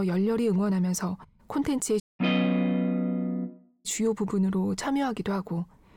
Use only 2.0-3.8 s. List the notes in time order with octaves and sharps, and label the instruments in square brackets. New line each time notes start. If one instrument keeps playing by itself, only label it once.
[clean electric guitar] F#3 B3 C#4 F4 B4 D#5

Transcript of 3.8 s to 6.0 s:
주요 부분으로 참여하기도 하고